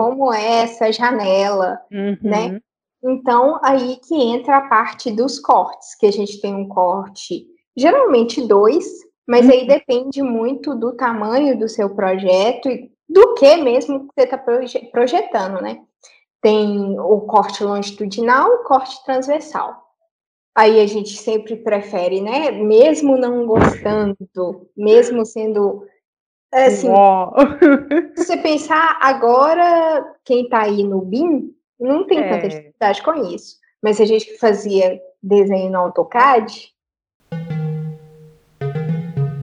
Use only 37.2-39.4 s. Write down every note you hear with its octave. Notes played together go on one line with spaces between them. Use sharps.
E3
D#3
C#3
D#3
E3
C#3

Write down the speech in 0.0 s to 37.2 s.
como é essa janela, uhum. né? Então, aí que entra a parte dos cortes, que a gente tem um corte, geralmente dois, mas uhum. aí depende muito do tamanho do seu projeto e do que mesmo que você está projetando, né? Tem o corte longitudinal, o corte transversal. Aí a gente sempre prefere, né? Mesmo não gostando, mesmo sendo assim, se você pensar agora, quem está aí no BIM não tem é. tanta dificuldade com isso. Mas a gente que fazia desenho no AutoCAD,